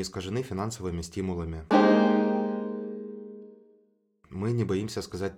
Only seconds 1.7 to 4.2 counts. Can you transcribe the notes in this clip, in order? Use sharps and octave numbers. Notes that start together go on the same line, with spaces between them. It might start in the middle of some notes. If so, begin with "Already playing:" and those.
G#3 A#3 D#4 G4 C5